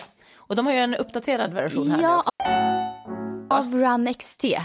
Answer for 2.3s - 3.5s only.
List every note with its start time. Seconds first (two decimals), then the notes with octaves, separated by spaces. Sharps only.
2.40 G5
2.45 A2 F#3 C#4 F#5 A5
3.05 A2 F#3 C#4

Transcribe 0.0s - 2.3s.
Ja. Och de har ju en uppdaterad version här nu Ja, också.